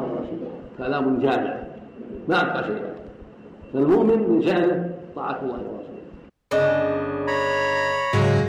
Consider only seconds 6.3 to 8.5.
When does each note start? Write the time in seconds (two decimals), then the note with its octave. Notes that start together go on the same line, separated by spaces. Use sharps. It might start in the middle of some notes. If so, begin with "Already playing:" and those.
6.51 G1 C#3 D4 D#5
7.27 C#5 A#5 B5
8.13 G#2 C#3 F#3 G#3 A#3